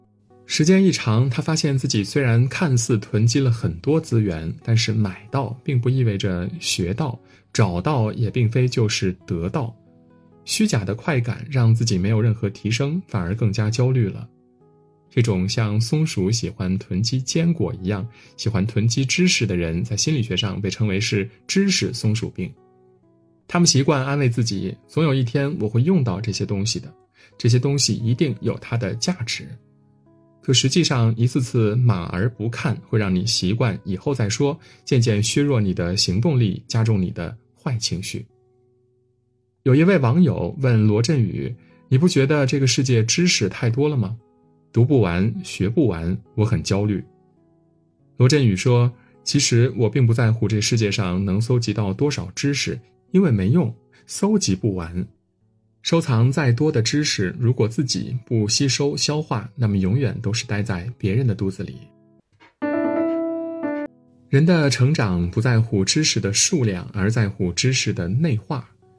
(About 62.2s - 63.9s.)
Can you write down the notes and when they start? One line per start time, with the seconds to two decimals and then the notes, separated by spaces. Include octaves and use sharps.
62.62 D4
62.73 E4
62.85 D4
62.96 E4
63.63 D4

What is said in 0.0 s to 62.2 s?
时间一长，他发现自己虽然看似囤积了很多资源，但是买到并不意味着学到，找到也并非就是得到。虚假的快感让自己没有任何提升，反而更加焦虑了。这种像松鼠喜欢囤积坚果一样喜欢囤积知识的人，在心理学上被称为是知识松鼠病。他们习惯安慰自己，总有一天我会用到这些东西的，这些东西一定有它的价值。可实际上，一次次马而不看，会让你习惯以后再说，渐渐削弱你的行动力，加重你的坏情绪。有一位网友问罗振宇：“你不觉得这个世界知识太多了吗？读不完，学不完，我很焦虑。”罗振宇说：“其实我并不在乎这世界上能搜集到多少知识，因为没用，搜集不完。”收藏再多的知识，如果自己不吸收消化，那么永远都是待在别人的肚子里。